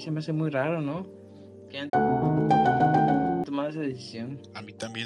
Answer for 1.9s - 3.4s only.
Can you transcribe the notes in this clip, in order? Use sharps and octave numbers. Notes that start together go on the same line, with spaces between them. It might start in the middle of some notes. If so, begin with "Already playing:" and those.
D2 F#5
C3
D#3
D2
D2 G5
C3 F#5
D#3 F#5
D2 G5
C#4 F#5
F3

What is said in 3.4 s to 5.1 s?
tomado esa decisión. A mí también